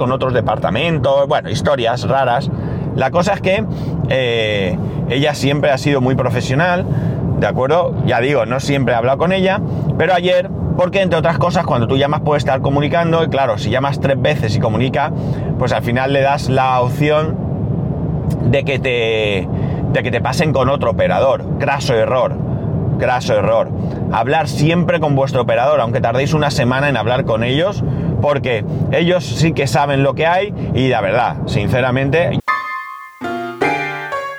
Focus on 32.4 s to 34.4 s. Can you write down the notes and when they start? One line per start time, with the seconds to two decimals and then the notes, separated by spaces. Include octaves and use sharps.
32.48 C6 C#6 D#6 A6 C7
33.21 B2 F4
33.61 D3 G4 F5 G#5 C7 D7
34.12 C#5